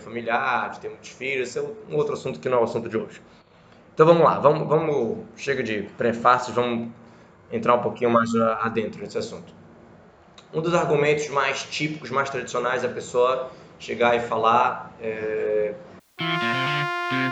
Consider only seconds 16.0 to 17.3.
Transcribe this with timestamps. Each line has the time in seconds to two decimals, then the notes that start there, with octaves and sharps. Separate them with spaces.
16.20 E3 F4
16.42 A#2
16.54 C3
16.66 D3
17.12 C3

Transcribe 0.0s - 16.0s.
familiar, de ter muitos filhos. Isso é um outro assunto que não é o assunto de hoje. Então vamos lá, vamos, vamos chega de prefácios, vamos entrar um pouquinho mais adentro nesse assunto. Um dos argumentos mais típicos, mais tradicionais, é a pessoa chegar e falar: é,